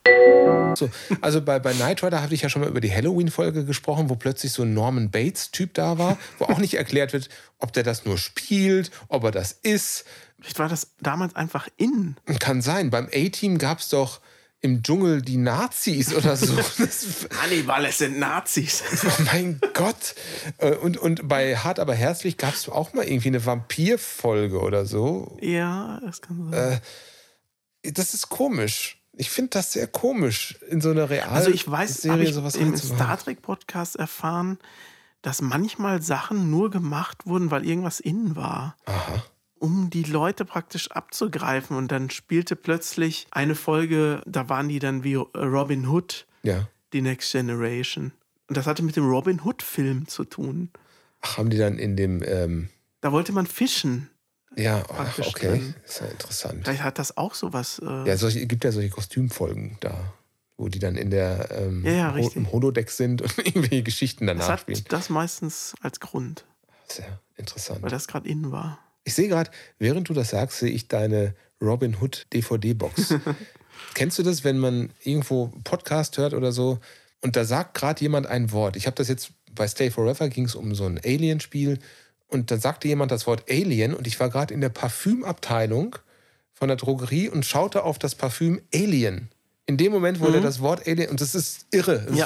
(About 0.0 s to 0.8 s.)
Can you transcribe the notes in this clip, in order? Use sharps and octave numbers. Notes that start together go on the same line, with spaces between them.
F#4 B4
C#4
E3